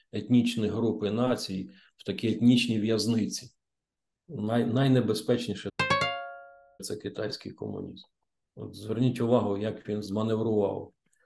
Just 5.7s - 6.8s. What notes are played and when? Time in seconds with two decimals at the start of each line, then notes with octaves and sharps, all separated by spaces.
5.79 C5
5.90 C#5
6.01 F5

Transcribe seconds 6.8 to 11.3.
це китайський комунізм. От зверніть увагу, як він зманеврував.